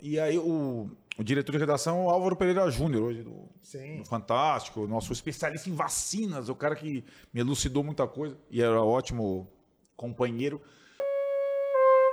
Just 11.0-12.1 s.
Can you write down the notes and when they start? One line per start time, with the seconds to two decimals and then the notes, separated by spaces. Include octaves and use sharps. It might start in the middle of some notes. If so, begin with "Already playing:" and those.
Already playing: C#5
11.74 C5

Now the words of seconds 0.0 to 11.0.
E aí o, o diretor de redação o Álvaro Pereira Júnior, hoje do, do Fantástico, nosso especialista em vacinas, o cara que me elucidou muita coisa e era ótimo companheiro.